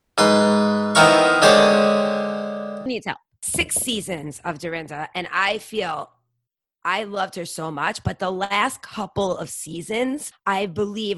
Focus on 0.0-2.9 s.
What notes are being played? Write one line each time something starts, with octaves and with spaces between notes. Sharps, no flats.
G#2 B4 C6
D#3 B3 C4 E4 A#4 C#6
D3 G#3 G4 G#4 C5 C#5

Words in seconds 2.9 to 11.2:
needs help. Six seasons of Dorinda, and I feel I loved her so much, but the last couple of seasons, I believe,